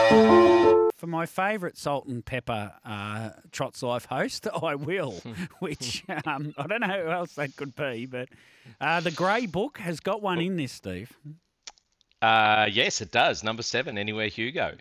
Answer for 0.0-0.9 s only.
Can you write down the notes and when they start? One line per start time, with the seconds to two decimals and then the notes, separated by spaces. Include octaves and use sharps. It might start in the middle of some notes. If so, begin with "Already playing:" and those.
Already playing: A2
0.11 A3
0.29 F4
0.46 F4
0.63 A4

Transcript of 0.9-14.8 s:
For my favourite salt and pepper uh, Trots Life host, I will, which um, I don't know who else that could be, but uh, the Grey Book has got one in this, Steve. Uh, yes, it does. Number seven, Anywhere Hugo.